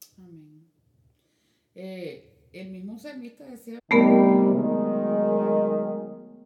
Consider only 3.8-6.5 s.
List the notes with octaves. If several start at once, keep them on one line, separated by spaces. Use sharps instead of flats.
C3 D#3 G3 A3 B3 A#4
D#3 F#3 G#3